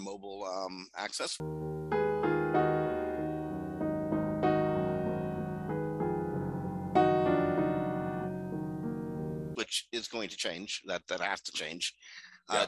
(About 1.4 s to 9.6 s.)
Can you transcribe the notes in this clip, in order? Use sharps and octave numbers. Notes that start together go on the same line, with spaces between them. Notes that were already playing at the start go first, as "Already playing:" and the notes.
Already playing: D#2 D#3 A#4
D#2
G#3 G#4 B4
D#3 F4 G#4
D#2 D#4 F#4
D#2
D#3
F#2
G#1 D#4
G#1 D#4
D#3 D#4 F#4
F#2
G#1
G#1
D#3 G#4 B4
F2 F4 G#4
F#1
F#1
D#3 D#4 F#4
F2 D4 F4
F#1 D#4
F#1
F#3
D#3
A#3
D#2